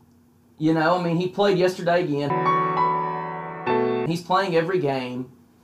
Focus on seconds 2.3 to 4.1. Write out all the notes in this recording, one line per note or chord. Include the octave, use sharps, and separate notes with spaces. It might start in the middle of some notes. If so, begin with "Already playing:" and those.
Already playing: E2 D3 F#3 B5
C#6
B5
B2 A3 A5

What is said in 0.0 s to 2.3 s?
You know, I mean, he played yesterday again.